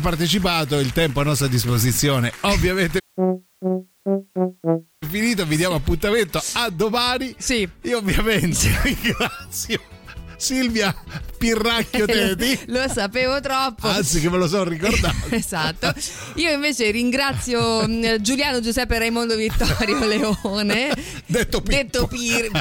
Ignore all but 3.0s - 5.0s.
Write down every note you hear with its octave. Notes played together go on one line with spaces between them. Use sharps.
F#3
F#3
G3
F#3
E3